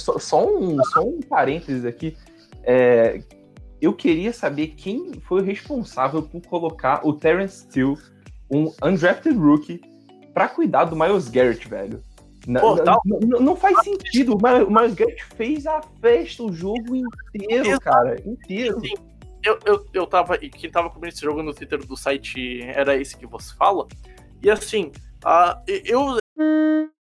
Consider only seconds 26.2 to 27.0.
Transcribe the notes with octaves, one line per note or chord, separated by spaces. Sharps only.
D#4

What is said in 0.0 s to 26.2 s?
só, só, um, só um parênteses aqui. É, eu queria saber quem foi o responsável por colocar o Terence Steele, um undrafted rookie, para cuidar do Miles Garrett, velho. Pô, tá... não, não, faz sentido. O Miles Garrett fez a festa, o jogo inteiro, Exato. cara. Inteiro. Sim. Eu, eu, eu tava. E quem tava cobrindo esse jogo no Twitter do site era esse que você fala. E assim, uh, eu,